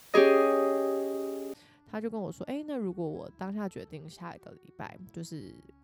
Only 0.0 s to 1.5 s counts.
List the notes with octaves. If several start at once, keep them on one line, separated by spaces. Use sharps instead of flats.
C#4 G4 G#4 D#5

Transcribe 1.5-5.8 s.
他就跟我说：“哎，那如果我当下决定下一个礼拜，就是